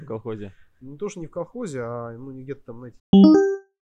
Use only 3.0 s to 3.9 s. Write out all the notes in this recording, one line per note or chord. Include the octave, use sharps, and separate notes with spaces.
G3
D#4
G4